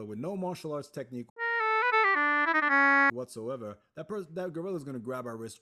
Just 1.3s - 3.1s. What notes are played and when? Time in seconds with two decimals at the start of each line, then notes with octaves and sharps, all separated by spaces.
1.39 A#4
1.60 A4
1.82 B4
1.92 A4
2.04 G4
2.15 D4
2.46 E4
2.54 D#4
2.62 D4
2.69 C#4